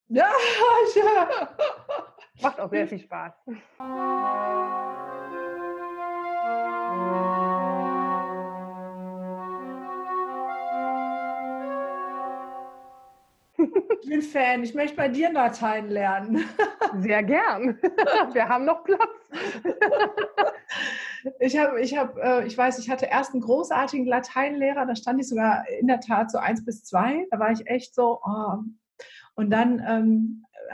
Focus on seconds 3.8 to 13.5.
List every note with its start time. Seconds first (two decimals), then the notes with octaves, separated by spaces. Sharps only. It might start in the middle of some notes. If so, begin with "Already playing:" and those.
Already playing: C4
3.94 F#4
4.17 G#3
4.39 F#4
4.62 C4
4.85 C#3
5.07 C5
5.30 F4
5.52 F4
5.75 F4
5.97 F5
6.20 F5
6.43 A#3
6.64 F4
6.87 F#3
7.10 F#4
7.32 F#3
7.55 C4
7.77 F#4
8.00 F#3
8.22 F#3
8.45 F#3
8.68 F#3
8.91 F#3
9.12 F#3
9.35 F#4
9.58 C4
9.80 F#4
10.03 F#4
10.25 C4
10.48 F5
10.70 C4
10.93 F5
11.15 C4
11.38 C4
11.60 C#5
11.83 F#4
12.05 C4